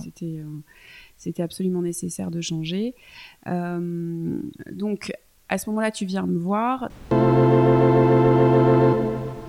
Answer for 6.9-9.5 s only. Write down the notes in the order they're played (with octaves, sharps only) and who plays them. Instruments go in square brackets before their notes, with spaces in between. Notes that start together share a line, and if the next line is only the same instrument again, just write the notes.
[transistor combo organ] C3 A3 E4 F4 A4 C5